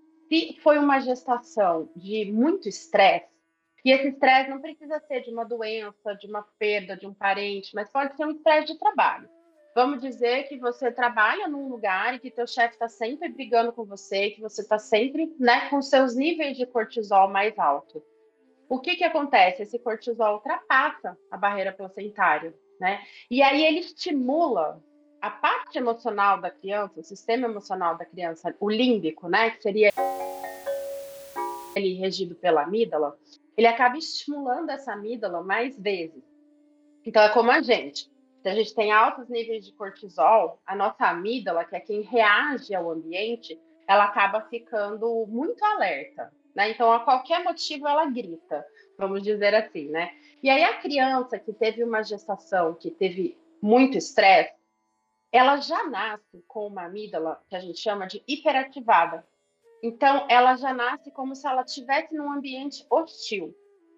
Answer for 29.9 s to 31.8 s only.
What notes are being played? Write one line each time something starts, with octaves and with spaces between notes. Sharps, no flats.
C#4 F#4 A#4 C#5 F5 G5
F#5 G#5
E5 F#5
C#5 D#5
D4 F4 G#4